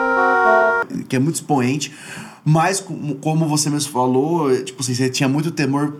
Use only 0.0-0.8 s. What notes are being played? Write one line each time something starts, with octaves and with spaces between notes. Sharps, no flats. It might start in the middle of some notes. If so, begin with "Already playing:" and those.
Already playing: C4 A#4
F#4
A3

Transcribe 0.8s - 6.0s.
que é muito expoente. Mas, como, você mesmo falou, tipo assim, você tinha muito temor.